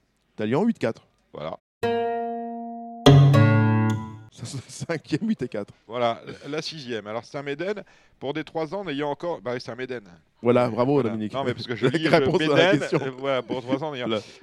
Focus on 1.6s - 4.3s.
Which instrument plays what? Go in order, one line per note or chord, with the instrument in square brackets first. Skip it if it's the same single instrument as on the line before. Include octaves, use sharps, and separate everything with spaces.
[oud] A#3
[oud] G2 [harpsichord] C#3
[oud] A2 C#5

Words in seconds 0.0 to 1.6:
Talion 8-4. Voilà.